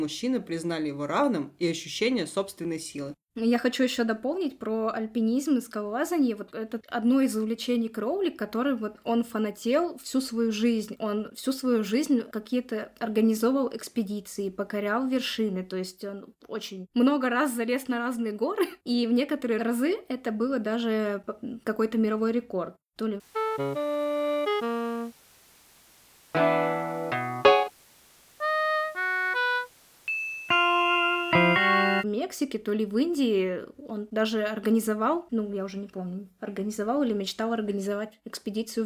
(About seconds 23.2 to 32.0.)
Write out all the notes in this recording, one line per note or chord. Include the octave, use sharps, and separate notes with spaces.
A4
C#3
D4
G#4
A#3
E3 B3 D4
B2
G#4 C#5 F#5 G#5
D#5
F#4
B4
E7
F4 F6 F7
F3 E4 C7
G3 F#4 C#6 A#6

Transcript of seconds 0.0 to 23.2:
мужчины признали его равным и ощущение собственной силы. Я хочу еще дополнить про альпинизм и скалолазание. Вот это одно из увлечений Кроули, который вот он фанател всю свою жизнь. Он всю свою жизнь какие-то организовывал экспедиции, покорял вершины. То есть он очень много раз залез на разные горы. И в некоторые разы это было даже какой-то мировой рекорд то ли в